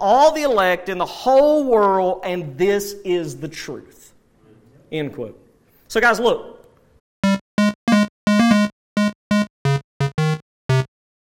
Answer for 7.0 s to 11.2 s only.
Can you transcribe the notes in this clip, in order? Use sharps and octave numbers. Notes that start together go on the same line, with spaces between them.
G3
G#3
A#3
G#3
G#3
A#3
G#3
G#3
G#3
C#3
C#3
D#3
C3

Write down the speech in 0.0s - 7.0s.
all the elect in the whole world, and this is the truth. End quote. So, guys, look,